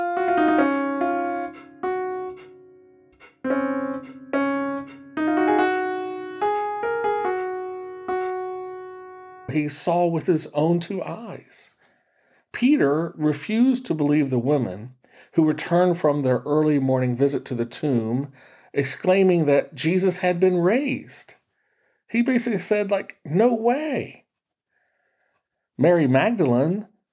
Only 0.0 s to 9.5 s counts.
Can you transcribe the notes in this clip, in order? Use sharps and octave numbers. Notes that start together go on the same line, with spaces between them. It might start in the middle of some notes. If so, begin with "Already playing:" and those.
Already playing: F4
F#4
F4
D#4
D#4
C#4
F4
F#4
C4
C#4
C#4
D#4
F4
F#4
G#4
F#4
G#4
A#4
G#4
F#4
F#4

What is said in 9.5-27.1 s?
he saw with his own two eyes. Peter refused to believe the women who returned from their early morning visit to the tomb, exclaiming that Jesus had been raised. He basically said, like, no way. Mary Magdalene